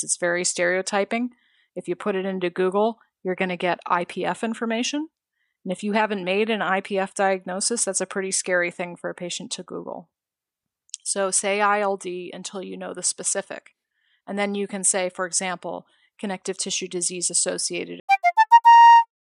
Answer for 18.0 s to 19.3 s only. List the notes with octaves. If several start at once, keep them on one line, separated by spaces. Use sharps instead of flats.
G5
F5
A5
A#5
A#5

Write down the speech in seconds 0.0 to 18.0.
it's very stereotyping. If you put it into Google, you're going to get IPF information. And if you haven't made an IPF diagnosis, that's a pretty scary thing for a patient to Google. So say ILD until you know the specific. And then you can say, for example, connective tissue disease associated